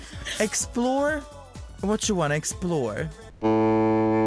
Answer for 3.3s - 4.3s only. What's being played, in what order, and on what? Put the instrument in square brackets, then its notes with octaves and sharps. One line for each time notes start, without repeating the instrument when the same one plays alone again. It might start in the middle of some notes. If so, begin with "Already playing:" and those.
[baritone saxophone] A2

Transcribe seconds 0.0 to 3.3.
Explore what you wanna explore.